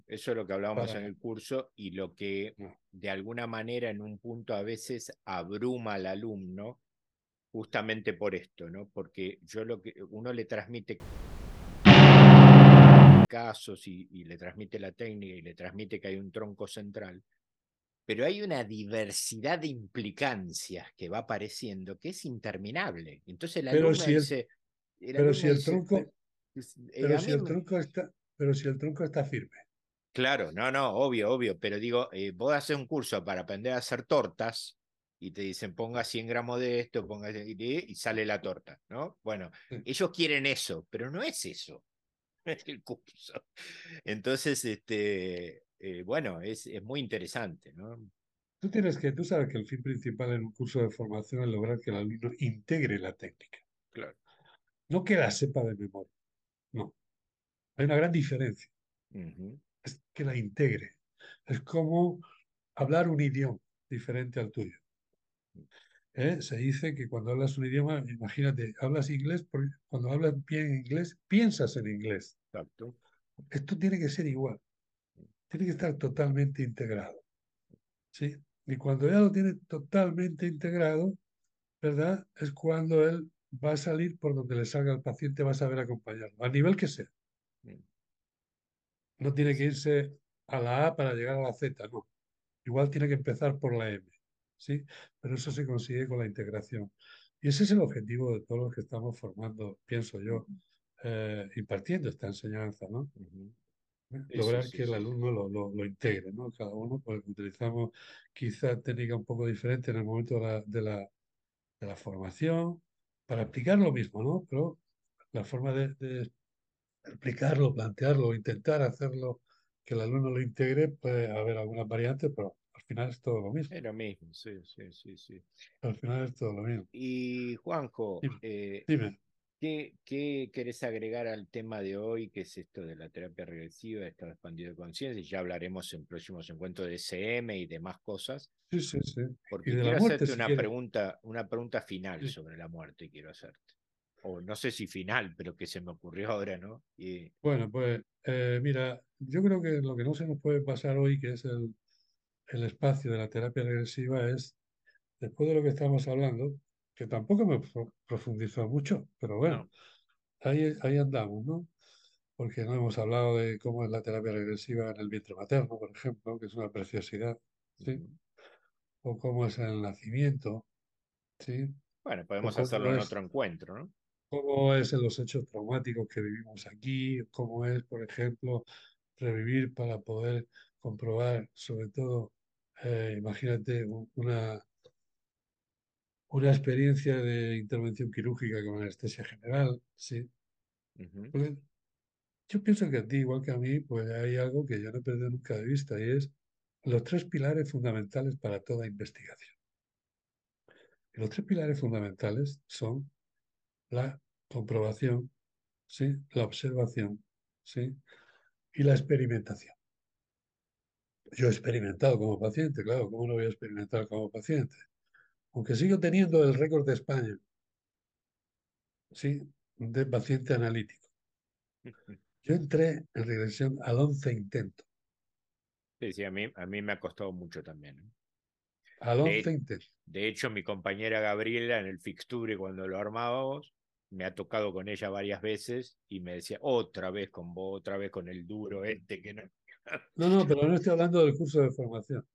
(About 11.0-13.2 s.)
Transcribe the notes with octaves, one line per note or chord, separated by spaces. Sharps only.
G2 C#3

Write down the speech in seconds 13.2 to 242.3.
casos y, y le transmite la técnica y le transmite que hay un tronco central, pero hay una diversidad de implicancias que va apareciendo que es interminable. Entonces Pero alumno si el, dice, el pero si el dice, tronco, eh, pero si el tronco está, pero si el tronco está firme. Claro, no, no, obvio, obvio, pero digo, eh, vos haces un curso para aprender a hacer tortas y te dicen ponga 100 gramos de esto, ponga y, y sale la torta, ¿no? Bueno, Sí. ellos quieren eso, pero no es eso el curso. Entonces, este, eh, bueno, es, es muy interesante, ¿no? Tú tienes que, tú sabes que el fin principal en un curso de formación es lograr que el alumno integre la técnica. Claro. No que la sepa de memoria. No. Hay una gran diferencia. Es que la integre. Es como hablar un idioma diferente al tuyo. ¿eh? Se dice que cuando hablas un idioma, imagínate, hablas inglés, porque cuando hablas bien inglés, piensas en inglés. Exacto. Esto tiene que ser igual, tiene que estar totalmente integrado, ¿sí? Y cuando ya lo tiene totalmente integrado, ¿verdad? Es cuando él va a salir por donde le salga el paciente, va a saber acompañarlo, a nivel que sea. No tiene que irse a la A para llegar a la Z, no. Igual tiene que empezar por la M, ¿sí? Pero eso se consigue con la integración. Y ese es el objetivo de todos los que estamos formando, pienso yo, eh, impartiendo esta enseñanza, ¿no? ¿Eh? Sí, sí, Lograr que el alumno lo, lo, lo integre, ¿no? Cada uno pues, utilizamos quizá técnica un poco diferente en el momento de la, de la, de la formación para explicar lo mismo, ¿no? Pero la forma de, de explicarlo, plantearlo, intentar hacerlo, que el alumno lo integre, puede haber algunas variantes, pero al final es todo lo mismo. Es lo mismo, sí, sí, sí, sí. Al final es todo lo mismo. Y Juanjo, Dime, eh, dime. ¿Qué, qué querés agregar al tema de hoy, que es esto de la terapia regresiva, estado expandido de conciencia? Y ya hablaremos en próximos encuentros de SM y demás cosas, Sí, sí, sí. Porque quiero muerte, hacerte si una pregunta, una pregunta final Sí. sobre la muerte, quiero hacerte. O no sé si final, pero que se me ocurrió ahora, ¿no? Y, Bueno, pues eh, mira, yo creo que lo que no se nos puede pasar hoy, que es el, el espacio de la terapia regresiva, es, después de lo que estamos hablando, que tampoco me pro- profundizó mucho, pero bueno, no. ahí, ahí andamos, ¿no? Porque no hemos hablado de cómo es la terapia regresiva en el vientre materno, por ejemplo, que es una preciosidad, ¿sí? O cómo es el nacimiento, ¿sí? Bueno, podemos hacerlo en es otro encuentro, ¿no? cómo es en los hechos traumáticos que vivimos aquí, cómo es, por ejemplo, revivir para poder comprobar, sobre todo, eh, imagínate una, una experiencia de intervención quirúrgica con anestesia general, ¿sí? Pues yo pienso que a ti, igual que a mí, pues hay algo que yo no he perdido nunca de vista y es los tres pilares fundamentales para toda investigación. Y los tres pilares fundamentales son la comprobación, ¿sí? La observación, ¿sí? y la experimentación. Yo he experimentado como paciente, claro, ¿cómo no voy a experimentar como paciente? Aunque sigo teniendo el récord de España, ¿sí? De paciente analítico. Yo entré en regresión al 11 intento, Sí, sí, a mí, a mí me ha costado mucho también. ¿no? al 11 De, intento. de hecho, mi compañera Gabriela en el Fixture, cuando lo armábamos, me ha tocado con ella varias veces y me decía, otra vez con vos, otra vez con el duro este que no. No, no, pero no estoy hablando del curso de formación,